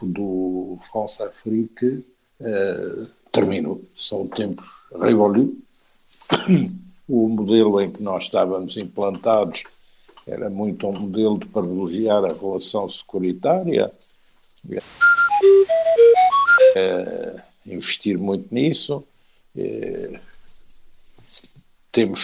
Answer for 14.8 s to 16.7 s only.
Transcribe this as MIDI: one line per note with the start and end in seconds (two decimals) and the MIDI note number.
15.01 15.15 89
15.17 15.28 89
15.30 15.41 80
15.42 15.62 67
15.69 15.84 76
15.84 15.94 76
15.97 16.13 70
16.15 16.30 78
16.31 16.46 85
16.47 16.59 89
16.59 16.68 72